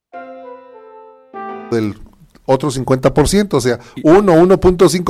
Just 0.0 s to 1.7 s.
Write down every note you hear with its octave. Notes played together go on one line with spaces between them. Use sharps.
C4 F5
B4
A4
A3 G4
B3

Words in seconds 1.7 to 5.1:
del otro 50%, o sea, 1, 1.5